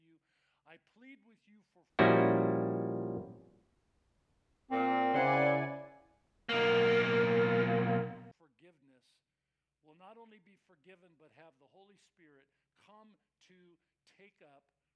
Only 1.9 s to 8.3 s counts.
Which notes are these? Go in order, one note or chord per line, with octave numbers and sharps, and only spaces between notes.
A#2 F3 G3 C#4 E4 F#4
A#2 C4
C#3 E4 A#4 C5 D5 F#5 G#5
B1 A#3